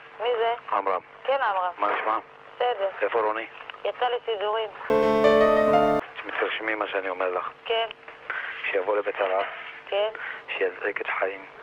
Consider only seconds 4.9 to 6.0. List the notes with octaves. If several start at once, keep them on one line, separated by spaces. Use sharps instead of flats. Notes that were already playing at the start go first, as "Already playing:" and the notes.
Already playing: D3 A3 C5
A3
A3 D5
D#5
A3
D#5
D3
F5